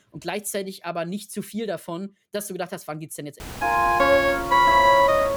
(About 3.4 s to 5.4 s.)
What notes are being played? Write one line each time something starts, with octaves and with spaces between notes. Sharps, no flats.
F4 A#4 G#5
C#4 C#5
C#5 B5
E4 C#5
D#5